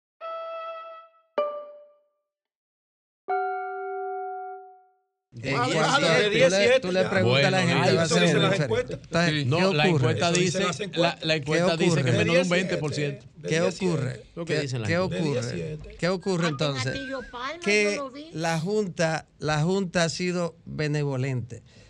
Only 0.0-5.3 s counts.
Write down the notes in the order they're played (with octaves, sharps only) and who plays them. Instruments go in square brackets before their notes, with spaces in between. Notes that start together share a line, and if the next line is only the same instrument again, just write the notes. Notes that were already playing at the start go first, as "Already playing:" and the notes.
[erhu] E5
[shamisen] D5
[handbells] G4 F#5 F6